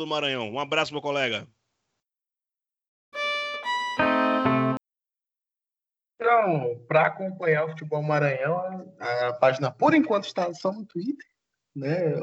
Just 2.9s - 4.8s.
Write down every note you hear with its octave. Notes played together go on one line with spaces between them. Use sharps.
D5
B5
A3 C4 D#4
C3 A3